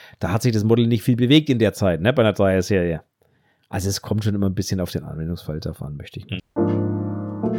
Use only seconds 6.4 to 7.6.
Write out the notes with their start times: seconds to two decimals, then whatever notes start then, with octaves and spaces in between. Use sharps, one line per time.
6.56 G#2 F3 A#3 D4
7.43 A#2 F#3 A3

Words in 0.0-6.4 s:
da hat sich das Model nicht viel bewegt in der Zeit, ne, bei einer Dreier-Serie. Also es kommt schon immer ein bisschen auf den Anwendungsfall davon, möchte ich mal Mhm.